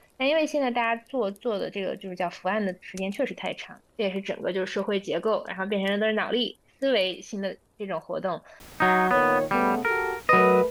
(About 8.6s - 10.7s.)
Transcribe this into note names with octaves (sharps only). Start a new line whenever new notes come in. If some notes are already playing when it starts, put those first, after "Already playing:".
F#3 D#4
A#2 D#3 B3 C#5
C#3 G3 A3 B3
F#4 G4 A4 A#4
F#3 A3 A#4 B4 D#5